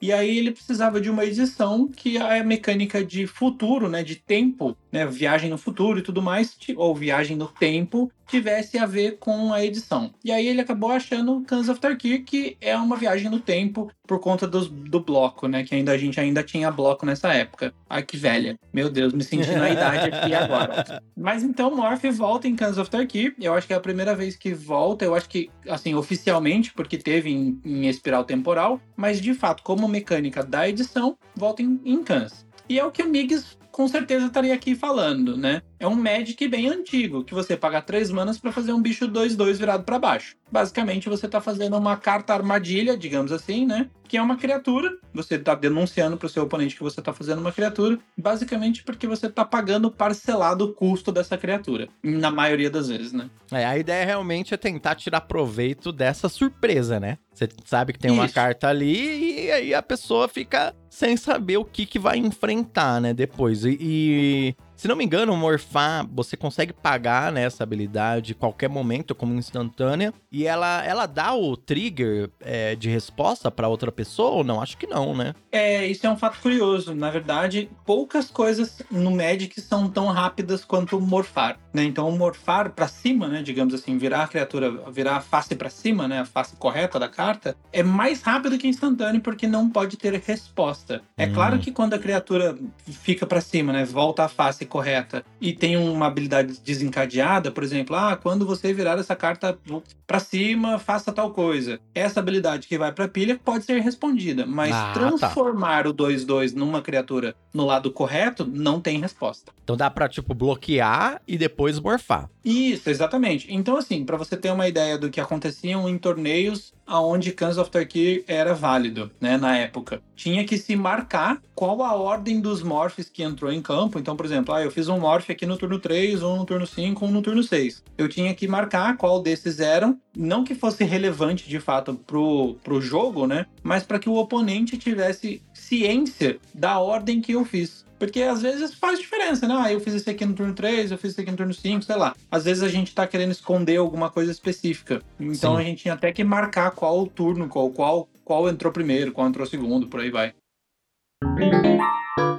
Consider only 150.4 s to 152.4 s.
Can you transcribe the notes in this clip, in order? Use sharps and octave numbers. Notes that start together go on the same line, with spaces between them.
E2 C#3
D#3 F#3 G3 D4
D3 F3 G3 G4 A4
E3 G#3 C#4 D#4 F4
A5 A#5 C6 D6 E6 A#6
D3 F4 B4 D6 G#6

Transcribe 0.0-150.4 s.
E aí ele precisava de uma edição que a mecânica de futuro, né, de tempo, né, viagem no futuro e tudo mais, ou viagem no tempo, tivesse a ver com a edição. E aí ele acabou achando Cans of Tarkir, que é uma viagem no tempo por conta dos, do bloco, né? Que ainda a gente ainda tinha bloco nessa época. Ai, que velha. Meu Deus, me senti na idade aqui agora. Mas então Morph volta em Cans of Tarkir. Eu acho que é a primeira vez que volta. Eu acho que, assim, oficialmente, porque teve em, em espiral temporal. Mas de fato, como mecânica da edição, volta em, em Cans. E é o que o Migs com certeza estaria aqui falando, né? É um Magic bem antigo, que você paga 3 manas para fazer um bicho 2-2 virado para baixo. Basicamente, você tá fazendo uma carta armadilha, digamos assim, né? Que é uma criatura. Você tá denunciando pro seu oponente que você tá fazendo uma criatura, basicamente porque você tá pagando parcelado o custo dessa criatura. Na maioria das vezes, né? É, a ideia realmente é tentar tirar proveito dessa surpresa, né? Você sabe que tem uma Isso. carta ali e aí a pessoa fica sem saber o que, que vai enfrentar, né, depois. E, e se não me engano, morfar, você consegue pagar né, habilidade qualquer momento como instantânea e ela, ela dá o trigger é, de resposta para outra pessoa ou não? Acho que não, né? É, isso é um fato curioso. Na verdade, poucas coisas no Magic são tão rápidas quanto morfar, né? Então, morfar para cima, né, digamos assim, virar a criatura, virar a face para cima, né, a face correta da carta, é mais rápido que instantâneo porque não pode ter resposta. É hum. claro que quando a criatura fica para cima, né, volta a face classe correta e tem uma habilidade desencadeada, por exemplo, ah, quando você virar essa carta para cima, faça tal coisa. Essa habilidade que vai para pilha pode ser respondida, mas ah, tá. transformar tá. o 2-2 numa criatura no lado correto não tem resposta. Então dá para tipo bloquear e depois morfar. Isso, exatamente. Então assim, para você ter uma ideia do que aconteciam em torneios aonde Cans of Tarkir era válido, né, na época. Tinha que se marcar qual a ordem dos morphs que entrou em campo. Então, por exemplo, ah, eu fiz um morph aqui no turno 3, um no turno 5, um no turno 6. Eu tinha que marcar qual desses eram, não que fosse relevante de fato pro, pro jogo, né, mas para que o oponente tivesse ciência da ordem que eu fiz. Porque às vezes faz diferença, né? Ah, eu fiz esse aqui no turno 3, eu fiz esse aqui no turno 5, sei lá. Às vezes a gente tá querendo esconder alguma coisa específica. Então Sim. a gente tinha até que marcar qual o turno, qual, qual qual entrou primeiro, qual entrou segundo, por aí vai.